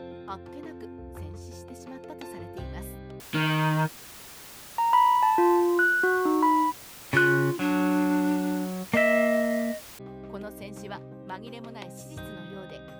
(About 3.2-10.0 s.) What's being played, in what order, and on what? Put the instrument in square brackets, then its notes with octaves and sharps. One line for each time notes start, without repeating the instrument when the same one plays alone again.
[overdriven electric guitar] D#3
[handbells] A#5
B5
A5
F4
F#6
F#4
D#4
B5
[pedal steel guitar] C#3 F#6 [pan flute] F4
[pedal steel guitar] F#3 [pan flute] D4
[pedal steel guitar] A#3 E5 [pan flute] D#5